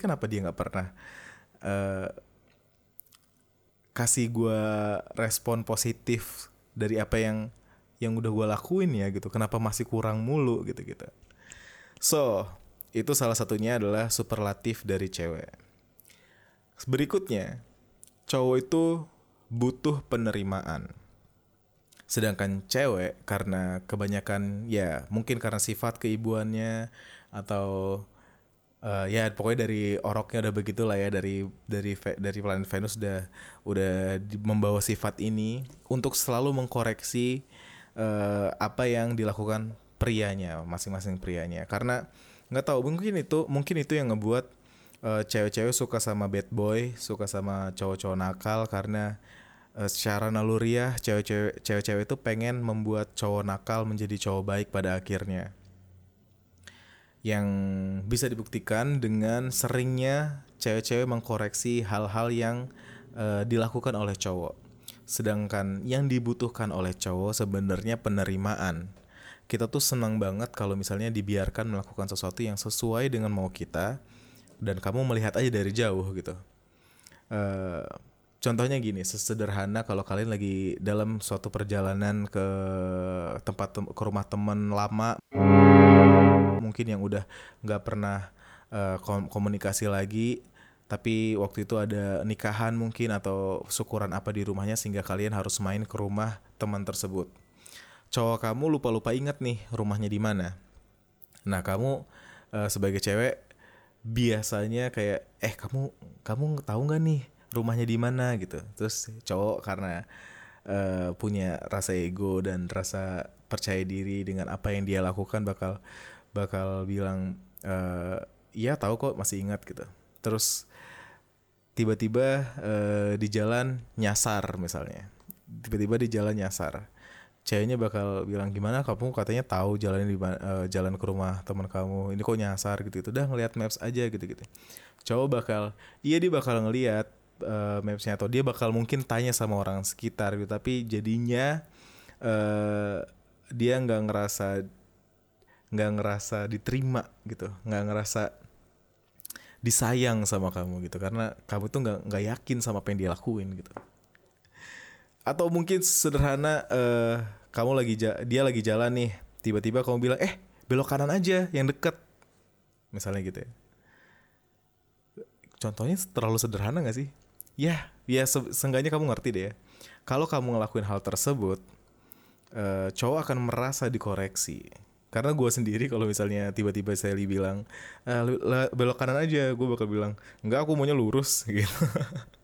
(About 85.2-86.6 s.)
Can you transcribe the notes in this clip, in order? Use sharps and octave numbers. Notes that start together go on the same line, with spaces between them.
G2 C#3